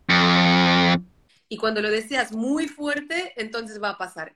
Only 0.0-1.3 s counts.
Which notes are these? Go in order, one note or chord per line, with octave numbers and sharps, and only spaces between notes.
F2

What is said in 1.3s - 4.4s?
y cuando lo deseas muy fuerte, entonces va a pasar.